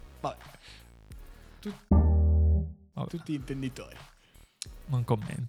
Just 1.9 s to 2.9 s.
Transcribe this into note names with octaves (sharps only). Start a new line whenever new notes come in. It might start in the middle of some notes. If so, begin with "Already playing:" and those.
D#2 G3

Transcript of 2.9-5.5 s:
Tutti intenditori. Non commento.